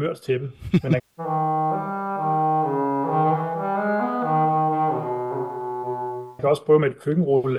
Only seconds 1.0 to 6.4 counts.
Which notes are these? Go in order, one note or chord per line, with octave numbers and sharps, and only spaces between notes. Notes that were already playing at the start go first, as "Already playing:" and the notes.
E3
D#3
G3
D#3
C#3
E3
D#3
D#3
E3
G3
G#3
B3
D#3
D#3
D#3
B2
C#3
B2
B2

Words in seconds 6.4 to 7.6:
kan også prøve med et køkkenrulle